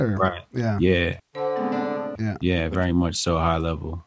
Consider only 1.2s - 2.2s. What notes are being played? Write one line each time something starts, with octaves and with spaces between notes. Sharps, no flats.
D3 C5 F#5
A2 G#3 B3 C4 F#5
C3 D4
F3